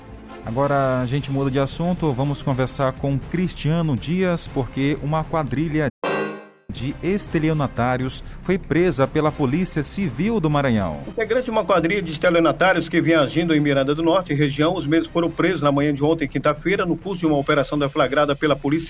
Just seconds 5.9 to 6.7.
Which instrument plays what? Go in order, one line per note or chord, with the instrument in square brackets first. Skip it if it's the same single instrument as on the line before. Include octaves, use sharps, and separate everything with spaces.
[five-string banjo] D#3 G#3 C4 G4 C5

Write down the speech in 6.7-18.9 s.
de estelionatários foi presa pela Polícia Civil do Maranhão. Integrante de uma quadrilha de estelionatários que vinha agindo em Miranda do Norte região, os mesmos foram presos na manhã de ontem, quinta-feira, no curso de uma operação deflagrada pela Polícia